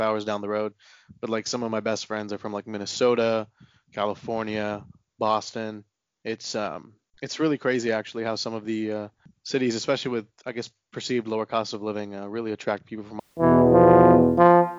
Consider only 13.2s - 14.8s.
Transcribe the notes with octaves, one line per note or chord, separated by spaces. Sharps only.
E2 B2 E3
F3
F3